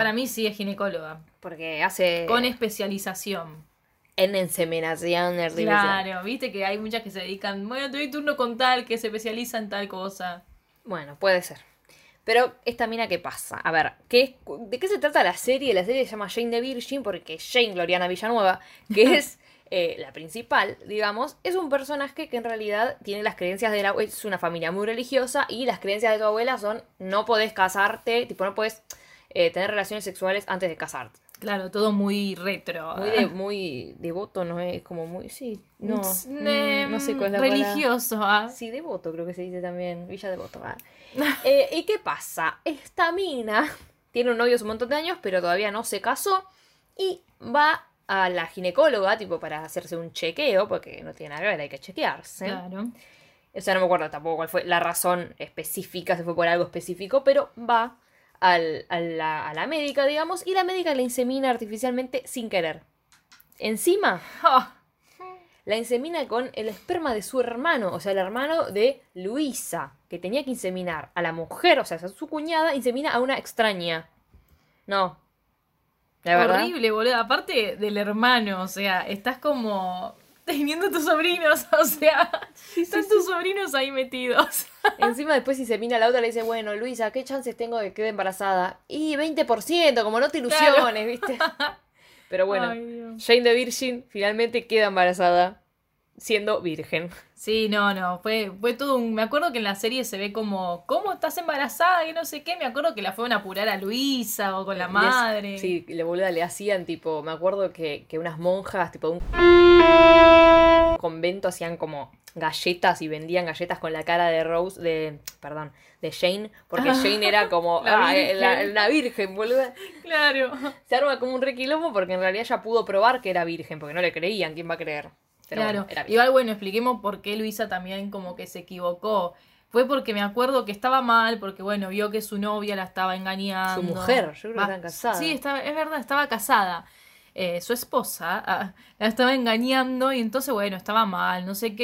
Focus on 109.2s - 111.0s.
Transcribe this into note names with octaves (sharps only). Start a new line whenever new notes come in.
F4
E4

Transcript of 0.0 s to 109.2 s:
Para mí sí es ginecóloga. Porque hace. Con especialización. En inseminación artificial. Claro, viste que hay muchas que se dedican, bueno, te doy turno con tal, que se especializa en tal cosa. Bueno, puede ser. Pero esta mina, ¿qué pasa? A ver, ¿qué ¿de qué se trata la serie? La serie se llama Jane the Virgin porque Jane Gloriana Villanueva, que es eh, la principal, digamos, es un personaje que en realidad tiene las creencias de la... Es una familia muy religiosa y las creencias de tu abuela son no podés casarte, tipo no podés eh, tener relaciones sexuales antes de casarte. Claro, todo muy retro. Muy, de- muy devoto, ¿no? Es como muy... Sí, no. Eh, mm, no sé cuál es la. Religioso, ¿ah? Sí, devoto creo que se dice también. Villa Devoto. ah. Eh, ¿Y qué pasa? Esta mina tiene un novio hace un montón de años, pero todavía no se casó. Y va a la ginecóloga, tipo, para hacerse un chequeo, porque no tiene nada que ver, hay que chequearse. Claro. O sea, no me acuerdo tampoco cuál fue la razón específica, si fue por algo específico, pero va al- a, la, a la médica, digamos, y la médica le insemina artificialmente sin querer. Encima, Ah, la insemina con el esperma de su hermano, o sea, el hermano de Luisa, que tenía que inseminar a la mujer, o sea, a su cuñada, insemina a una extraña. No. La verdad. horrible, boludo. Aparte del hermano, o sea, estás como teniendo tus sobrinos, o sea, están tus sobrinos ahí metidos. Encima después insemina a la otra, le dice, bueno, Luisa, ¿qué chances tengo de que quede embarazada? Y 20%, como no te ilusiones, Claro. ¿viste? Pero bueno, Ay. Jane de Virgin finalmente queda embarazada siendo virgen. Sí, no, no, fue, fue todo un... Me acuerdo que en la serie se ve como, ¿cómo estás embarazada? Que no sé qué. Me acuerdo que la fueron a apurar a Luisa o con la Les- madre. Sí, le boluda le hacían tipo, me acuerdo que, que unas monjas tipo de un